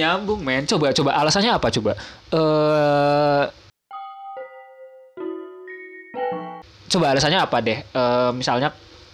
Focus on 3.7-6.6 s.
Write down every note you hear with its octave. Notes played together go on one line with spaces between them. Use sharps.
G5 D#6
C5
E4 F#4
A#6 C#7
B3 B4 G5 G#5
F3 C#6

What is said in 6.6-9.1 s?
coba alasannya apa deh? Eh misalnya